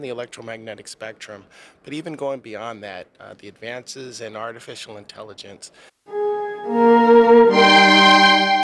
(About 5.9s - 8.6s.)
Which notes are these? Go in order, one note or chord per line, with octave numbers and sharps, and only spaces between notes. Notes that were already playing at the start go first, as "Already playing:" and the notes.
G#4
A#3 A#4
G3 D#4 G5 C6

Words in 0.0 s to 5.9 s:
the electromagnetic spectrum, but even going beyond that, uh, the advances in artificial intelligence,